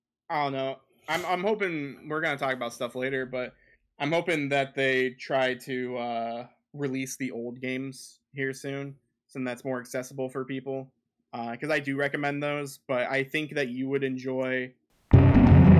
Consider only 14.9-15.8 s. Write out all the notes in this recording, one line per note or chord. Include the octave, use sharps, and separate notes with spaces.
F#2 C3
G1 F#2 A#3 C4
F2 C#3 F3 F#3
F#2 E3 G3